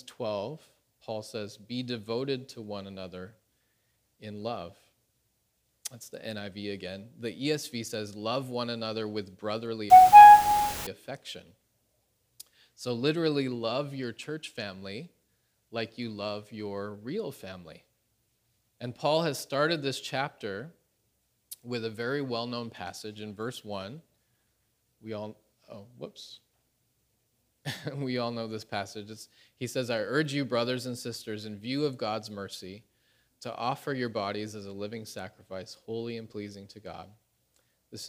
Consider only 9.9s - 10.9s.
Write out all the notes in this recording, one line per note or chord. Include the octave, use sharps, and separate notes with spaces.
F#5
G#5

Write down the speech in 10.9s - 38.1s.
affection. So, literally, love your church family like you love your real family. And Paul has started this chapter with a very well known passage in verse 1. We all, oh, whoops. we all know this passage. It's, he says, I urge you, brothers and sisters, in view of God's mercy, to offer your bodies as a living sacrifice, holy and pleasing to God. This